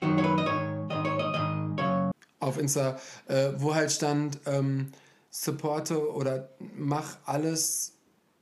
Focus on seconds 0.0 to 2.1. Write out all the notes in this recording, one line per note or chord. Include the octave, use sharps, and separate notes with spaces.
F#2 D#3 F#4
C#5
B4
D#5
G#2 D#3 C#5
G#2 D#3 D#5
C#5
D#5
G#2 D#3 D#5
F#2 C#3 C#5